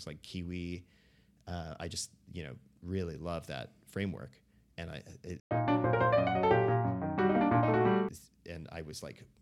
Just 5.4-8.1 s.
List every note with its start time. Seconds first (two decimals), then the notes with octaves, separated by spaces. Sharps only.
5.51 A#2 D#4
5.68 F#3 D4
5.84 A#2 C5
5.93 A#4
6.01 A#2 C5
6.12 D5
6.17 F#2 D#5
6.27 F#5
6.35 F#3 D#5
6.43 A4
6.51 A#2 G4
6.68 A#2
6.84 F#2
7.01 D#3
7.18 G3 F#4
7.29 D#4
7.35 A#3
7.41 D4
7.51 A#2 D4
7.63 D#4
7.68 A3
7.74 F#4
7.85 G3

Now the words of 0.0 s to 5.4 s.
like Kiwi. Uh, I just you know really love that framework, and I